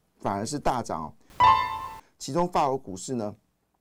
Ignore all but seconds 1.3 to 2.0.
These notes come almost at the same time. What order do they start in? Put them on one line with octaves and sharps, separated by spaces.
B5 A5 C6